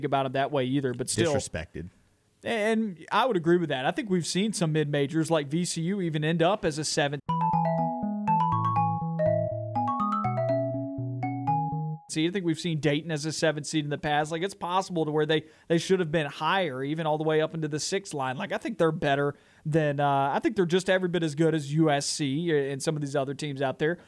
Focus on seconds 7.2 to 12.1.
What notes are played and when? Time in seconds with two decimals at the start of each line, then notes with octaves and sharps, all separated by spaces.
7.28 E3 B5
7.41 A5
7.53 E3 G#5
7.65 E5
7.78 B3 G#5
8.03 G#3
8.28 E3 A5
8.40 B5
8.52 A2 C#6
8.65 C#6
8.76 E3 G#5
9.01 E3
9.19 D#5
9.26 A2 E5
9.51 A2
9.75 B3 G#5
9.88 C#6
10.00 G#3 D#6
10.12 E6
10.24 B2 F#5
10.37 E5
10.49 C#4 E5
10.74 C#4
10.98 B2
11.23 C#4 F#5
11.47 D#3 G#5
11.72 D#3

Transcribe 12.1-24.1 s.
seed. I think we've seen Dayton as a seven seed in the past. Like it's possible to where they they should have been higher, even all the way up into the six line. Like I think they're better than uh, I think they're just every bit as good as USC and some of these other teams out there.